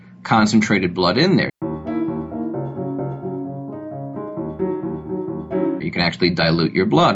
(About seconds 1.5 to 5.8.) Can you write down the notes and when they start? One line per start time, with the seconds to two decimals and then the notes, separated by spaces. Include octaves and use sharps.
1.62 D#2
1.85 D#3 A#3 E4
2.08 D#2
2.30 D#3 A#3 E4
2.54 C#2
2.75 C#3 F#3 C#4
2.99 C#2
3.22 C#3 F#3 C#4
3.45 C#3
3.68 G#3 D#4
3.91 C#3
4.13 G#3 D#4
4.37 D#2
4.59 D#3 F#3
4.83 D#2
5.06 D#3 F#3
5.28 D#2
5.51 D#3 F#3 C#4 E4